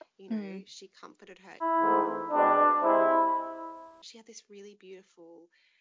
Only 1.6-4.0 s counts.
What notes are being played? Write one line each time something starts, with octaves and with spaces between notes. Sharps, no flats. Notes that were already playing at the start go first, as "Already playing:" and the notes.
Already playing: E4
G#2 E3 A3 C4
B2 G#3 C4 D4
C3 G#3 C4 E4